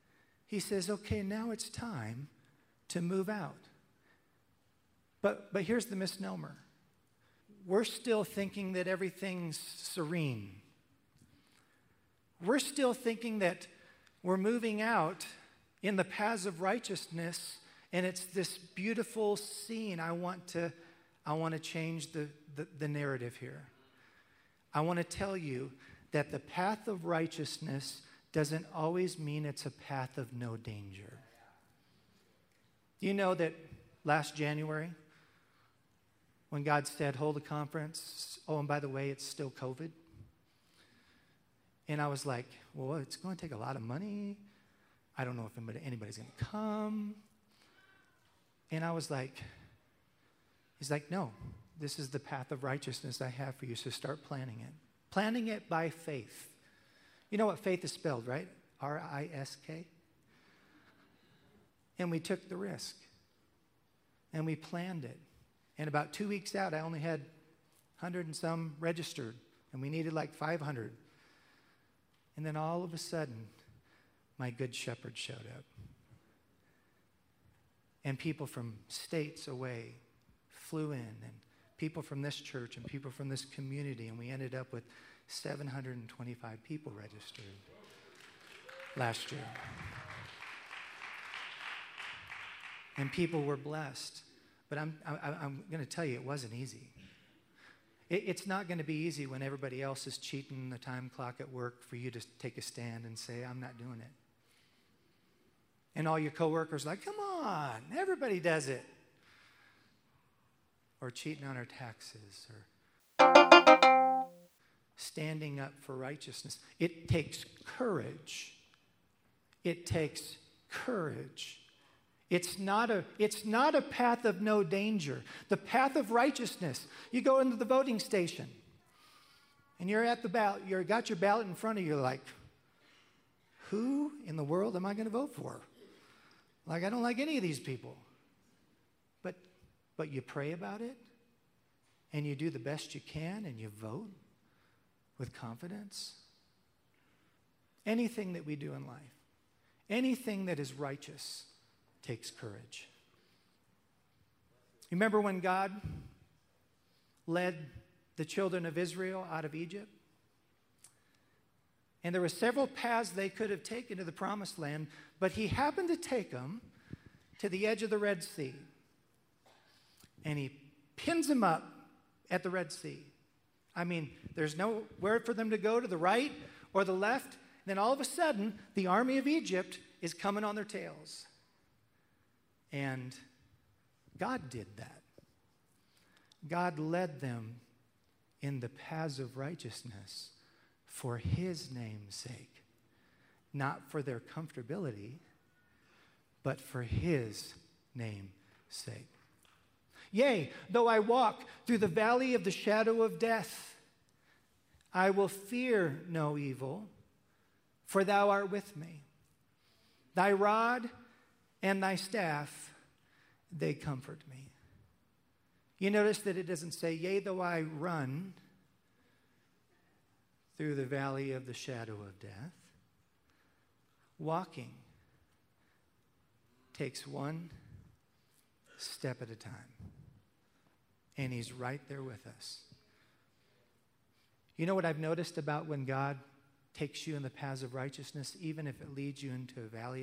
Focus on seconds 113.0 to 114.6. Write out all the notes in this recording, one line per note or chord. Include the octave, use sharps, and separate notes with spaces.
F3 C4 D4
D4 F4
D4 F4
C4 D#4
C4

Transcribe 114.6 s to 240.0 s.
standing up for righteousness. It takes courage. It takes courage. It's not, a, it's not a path of no danger. The path of righteousness. You go into the voting station and you're at the ballot, you've got your ballot in front of you, like, who in the world am I going to vote for? Like, I don't like any of these people. But, but you pray about it and you do the best you can and you vote with confidence. Anything that we do in life, anything that is righteous, takes courage. You remember when God led the children of Israel out of Egypt? And there were several paths they could have taken to the promised land, but he happened to take them to the edge of the Red Sea. And he pins them up at the Red Sea. I mean, there's nowhere for them to go to the right or the left. Then all of a sudden, the army of Egypt is coming on their tails. And God did that. God led them in the paths of righteousness for His name's sake, not for their comfortability, but for His name's sake. Yea, though I walk through the valley of the shadow of death, I will fear no evil, for thou art with me. Thy rod and thy staff, they comfort me. You notice that it doesn't say, Yea, though I run through the valley of the shadow of death. Walking takes one step at a time, and He's right there with us. You know what I've noticed about when God takes you in the paths of righteousness, even if it leads you into a valley